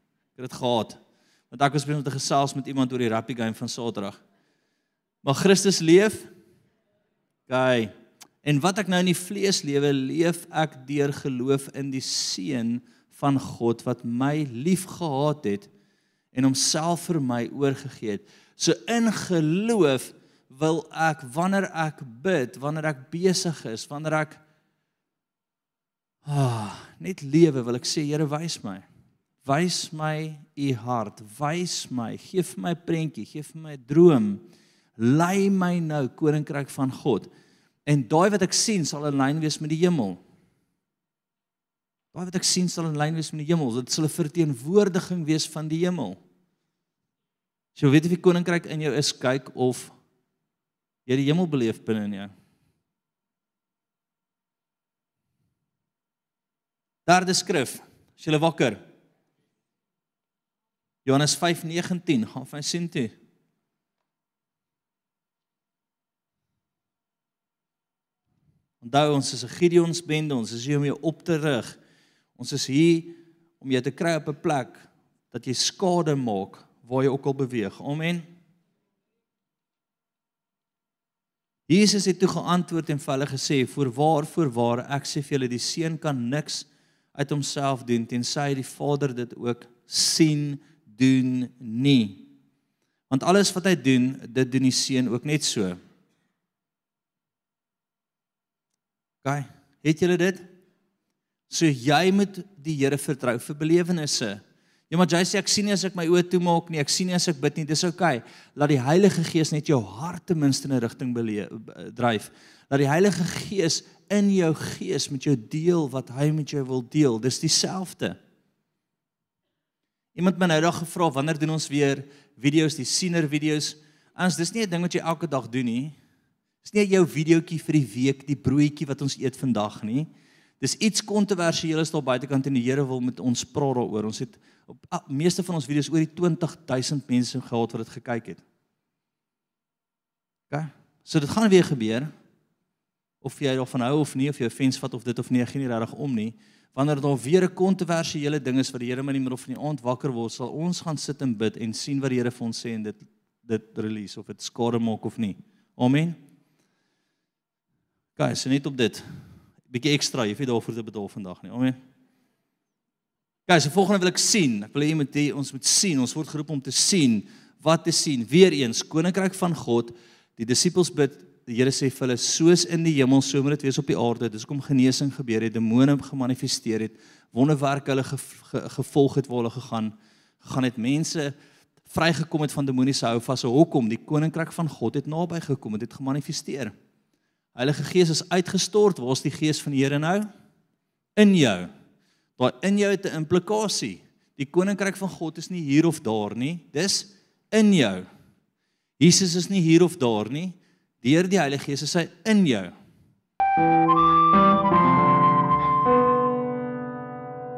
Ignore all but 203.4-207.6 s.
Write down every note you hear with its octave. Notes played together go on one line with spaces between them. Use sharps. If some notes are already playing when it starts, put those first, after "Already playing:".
Already playing: G5
E3
C6
D6
G3
G3
B5
F3 C6
C3
D3
B5
C6
B3